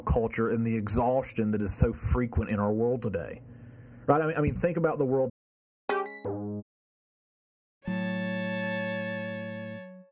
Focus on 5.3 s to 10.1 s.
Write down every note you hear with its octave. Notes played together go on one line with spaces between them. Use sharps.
G#3 C#4 G4
B6
G#2
A2 F#3 C#5 A5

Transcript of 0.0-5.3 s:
culture and the exhaustion that is so frequent in our world today. Right? I mean, I mean, think about the world